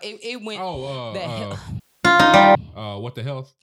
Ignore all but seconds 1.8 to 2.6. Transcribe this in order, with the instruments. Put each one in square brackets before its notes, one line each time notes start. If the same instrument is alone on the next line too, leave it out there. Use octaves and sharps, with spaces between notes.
[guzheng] F4
D#4
G3